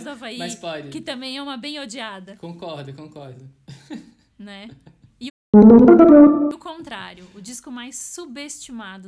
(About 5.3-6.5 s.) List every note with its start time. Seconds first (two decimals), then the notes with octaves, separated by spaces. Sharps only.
5.54 G#3
5.62 A3
5.70 A#3
5.79 B3
5.88 F4
5.99 E4
6.09 D4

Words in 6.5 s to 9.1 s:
o contrário, o disco mais subestimado